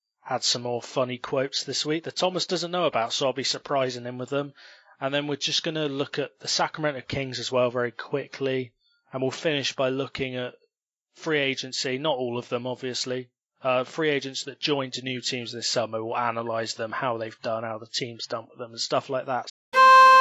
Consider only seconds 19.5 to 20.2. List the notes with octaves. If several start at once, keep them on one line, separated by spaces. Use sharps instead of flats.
C5